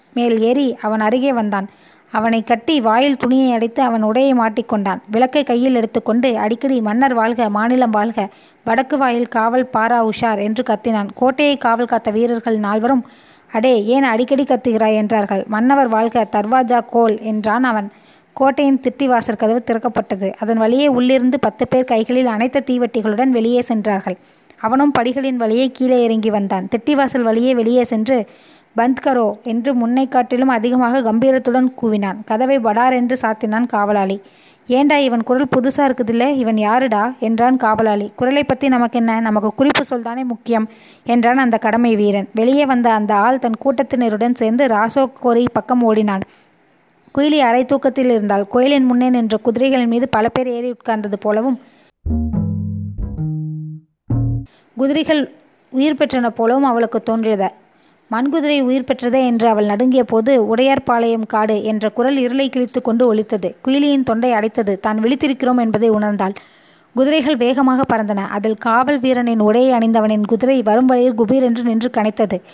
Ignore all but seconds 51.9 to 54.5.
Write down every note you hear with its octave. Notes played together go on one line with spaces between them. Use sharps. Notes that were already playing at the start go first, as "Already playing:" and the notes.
D#2 A#3
G2 E3 G#3
G1 C#2
D#3
E1 A#2 C#4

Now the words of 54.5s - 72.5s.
குதிரைகள் உயிர் பெற்றன போலவும் அவளுக்கு தோன்றியது. மண்குதிரை உயிர் பெற்றதே என்று அவள் நடுங்கிய போது உடையார்பாளையம் காடு என்ற குரல் இருளை கிழித்து கொண்டு ஒலித்தது. குயிலியின் தொண்டை அடைத்தது. தான் விழித்திருக்கிறோம் என்பதை உணர்ந்தாள். குதிரைகள் வேகமாக பறந்தன. அதில் காவல் வீரனின் உடையை அணிந்தவனின் குதிரை வரும் வழியில் குபீர் என்று நின்று கனைத்தது.